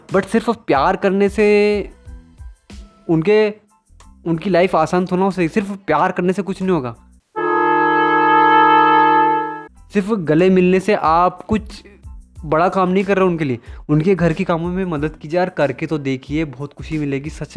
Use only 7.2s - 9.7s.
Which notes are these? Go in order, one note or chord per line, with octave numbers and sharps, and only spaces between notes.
D#3 F4 G#4 A4